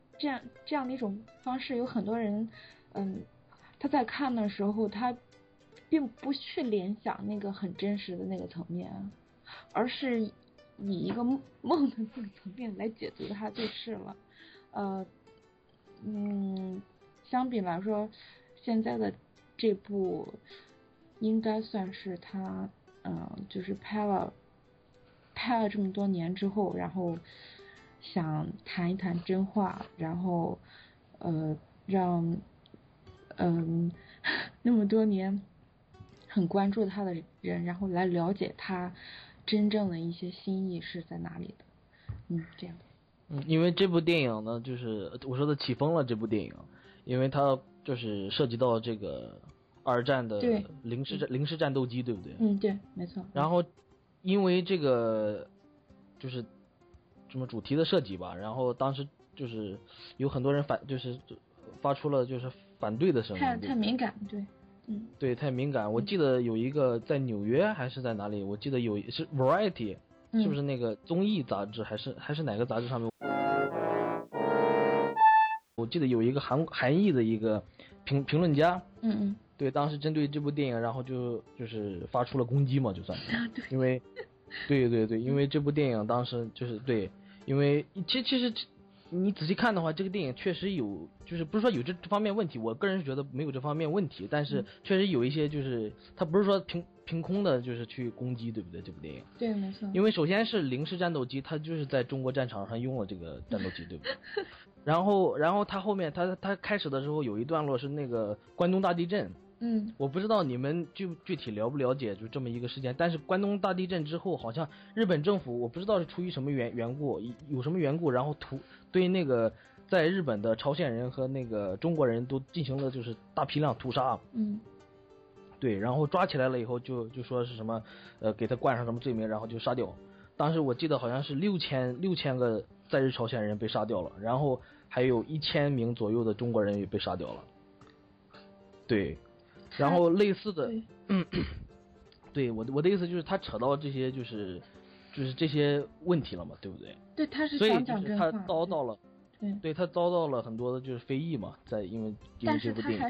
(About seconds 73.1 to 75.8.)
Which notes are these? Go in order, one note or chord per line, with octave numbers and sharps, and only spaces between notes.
G#1 C#3 F5
A#1 G#2 E3
F#1 C#2 A2 D3 A#4
A5